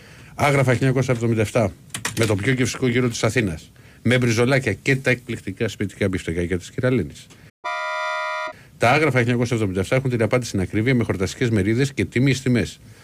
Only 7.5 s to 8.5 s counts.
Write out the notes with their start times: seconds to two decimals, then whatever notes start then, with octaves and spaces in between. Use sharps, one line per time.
7.65 D#5 F5 B5 D6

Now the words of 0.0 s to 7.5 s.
Άγραφα 1977 με το πιο γευστικό γύρο της Αθήνας. Με μπριζολάκια και τα εκπληκτικά σπιτικά μπιφτεκάκια της Κυραλίνης.